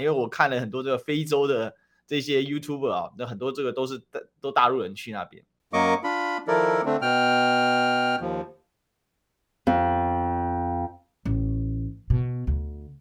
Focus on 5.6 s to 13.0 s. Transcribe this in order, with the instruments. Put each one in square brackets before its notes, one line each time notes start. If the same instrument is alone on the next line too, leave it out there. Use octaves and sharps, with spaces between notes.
[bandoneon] F#2 F#3 A#3 D#5 C#6 D6
D4 F4 B5
D#3 F3 E4 A4 A#4 D5
D3 A3 C4 D4
B2 G5 F6
D#2 F3
[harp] F2
[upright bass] A1
B2
D2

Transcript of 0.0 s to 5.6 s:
因为我看了很多这个非洲的 这些 YouTuber 啊，那很多这个都是 都大陆人去那边。